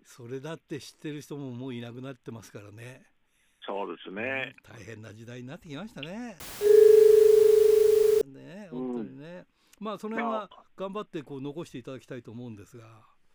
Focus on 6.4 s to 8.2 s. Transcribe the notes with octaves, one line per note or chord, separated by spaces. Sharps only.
G#4
A4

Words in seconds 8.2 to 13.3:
ね、本当にね。うん、まあその辺は頑張ってこう残していただきたいと思うんですが。